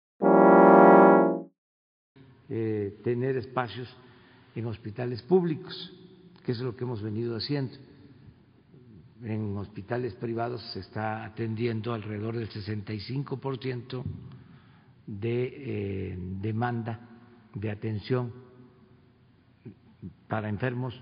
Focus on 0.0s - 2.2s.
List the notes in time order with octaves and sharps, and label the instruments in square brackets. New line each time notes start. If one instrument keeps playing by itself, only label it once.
[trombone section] F3 G3 A#3 C#4 E4